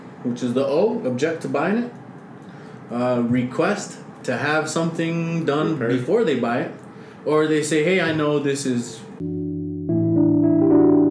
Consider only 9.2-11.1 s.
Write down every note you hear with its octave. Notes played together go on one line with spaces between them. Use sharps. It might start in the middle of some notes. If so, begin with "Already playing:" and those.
Already playing: F#2 E3 D4 F#4
A2 E3 E4
D4
E4
G4
D4 F#4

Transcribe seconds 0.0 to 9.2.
which is the O, object to buying it, uh, request to have something done Repaired. before they buy it, or they say, "Hey, I know this is